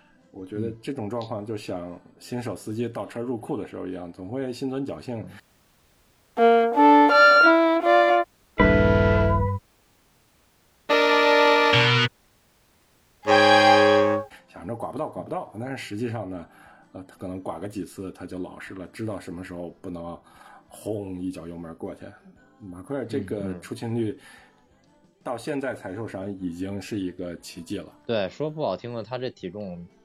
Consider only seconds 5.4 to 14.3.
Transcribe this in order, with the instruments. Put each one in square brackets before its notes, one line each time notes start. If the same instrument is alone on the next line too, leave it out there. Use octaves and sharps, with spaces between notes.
[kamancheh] A#3
D4 A4
D5 F6
E4
F4 D5
[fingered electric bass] D#1 A#1 [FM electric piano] G2 [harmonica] E4 A4 F6 [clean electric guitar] B4
[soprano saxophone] D4 [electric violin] A#4 [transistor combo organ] D5 D#5 A5
[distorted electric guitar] B2
[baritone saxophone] G#2 [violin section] G#4 G5 G#6 [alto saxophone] C#5